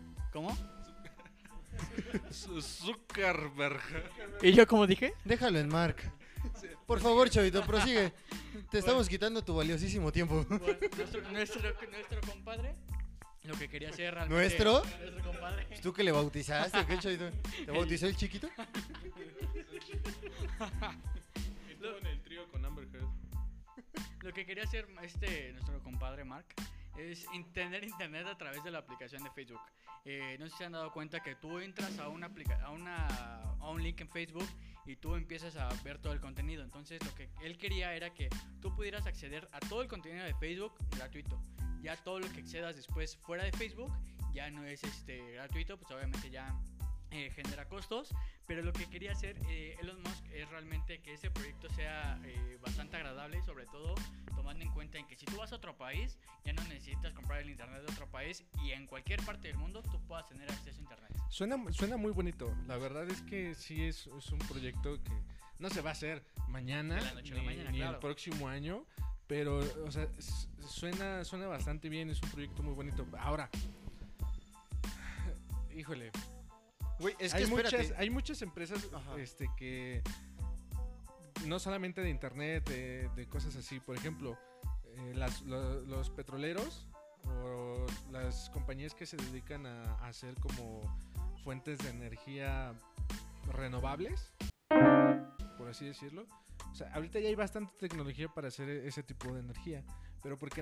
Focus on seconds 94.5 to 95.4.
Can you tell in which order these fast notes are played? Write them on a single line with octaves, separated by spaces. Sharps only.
D#4 C4 C#3 D4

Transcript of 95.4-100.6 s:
por así decirlo. O sea, ahorita ya hay bastante tecnología para hacer e- ese tipo de energía, pero ¿por qué